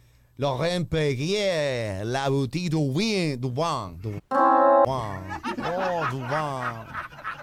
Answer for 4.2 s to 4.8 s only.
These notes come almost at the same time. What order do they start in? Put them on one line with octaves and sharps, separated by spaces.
C4 C#4 E4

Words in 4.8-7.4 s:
Oh, Dubin.